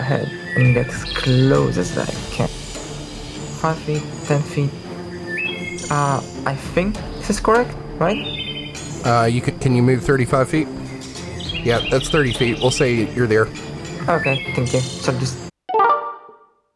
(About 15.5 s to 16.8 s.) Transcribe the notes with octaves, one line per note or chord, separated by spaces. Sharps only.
F#5
A4
G4
A#4
D5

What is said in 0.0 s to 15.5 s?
ahead and get as close as I can. Five feet, ten feet. Uh, I think this is correct, right? Uh, you can, can you move 35 feet? Yeah, that's 30 feet. We'll say you're there. Okay, thank you. So this